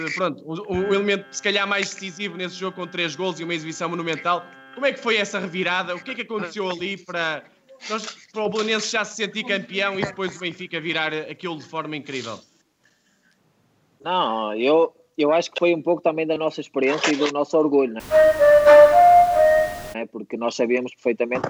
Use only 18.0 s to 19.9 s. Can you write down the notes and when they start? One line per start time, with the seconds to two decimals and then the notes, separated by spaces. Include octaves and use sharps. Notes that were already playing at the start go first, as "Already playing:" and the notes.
18.12 D#5
18.39 D5
18.66 D5
18.93 F5
19.33 D#5